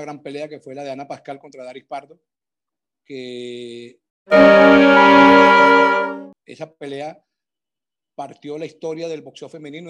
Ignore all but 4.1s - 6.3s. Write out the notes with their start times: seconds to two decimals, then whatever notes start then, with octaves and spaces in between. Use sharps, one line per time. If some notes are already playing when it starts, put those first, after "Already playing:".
4.32 G3 C#4 A#4 D5 D#5
4.97 B5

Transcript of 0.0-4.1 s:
gran pelea que fue la de Ana Pascal contra Daris Pardo, que